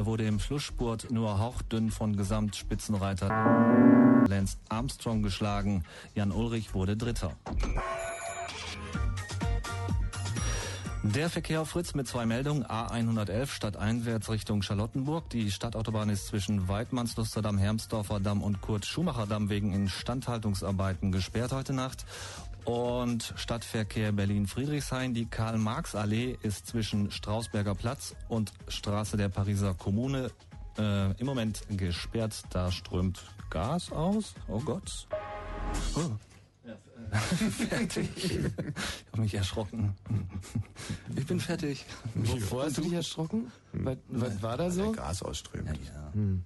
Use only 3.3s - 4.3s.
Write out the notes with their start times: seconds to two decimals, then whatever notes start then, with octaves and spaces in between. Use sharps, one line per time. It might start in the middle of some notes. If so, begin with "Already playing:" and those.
Already playing: A2
3.45 A#2
3.69 B2
3.81 C#3
3.93 C3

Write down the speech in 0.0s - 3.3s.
wurde im Schlussspurt nur hauchdünn von Gesamtspitzenreiter